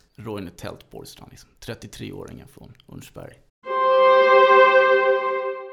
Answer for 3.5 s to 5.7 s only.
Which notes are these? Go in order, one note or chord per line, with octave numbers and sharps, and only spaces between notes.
G4 C5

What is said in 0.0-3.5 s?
Roine Tältborgstrand liksom. 33-åringen från Urnsberg.